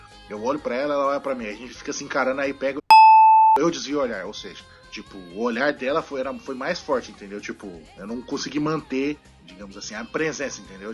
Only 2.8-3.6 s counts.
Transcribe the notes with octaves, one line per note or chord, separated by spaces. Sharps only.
A5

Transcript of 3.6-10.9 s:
eu desvio o olhar, ou seja, tipo, o olhar dela foi, era, foi mais forte, entendeu? Tipo, eu não consegui manter, digamos assim, a presença, entendeu?